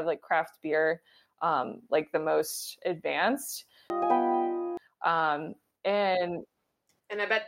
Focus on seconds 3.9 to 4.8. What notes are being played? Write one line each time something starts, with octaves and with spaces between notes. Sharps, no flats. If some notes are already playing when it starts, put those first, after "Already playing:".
Already playing: G3 D#4 F4 D#5
G#5
B3 G5 B5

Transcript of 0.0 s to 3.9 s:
of like craft beer, um, like the most advanced.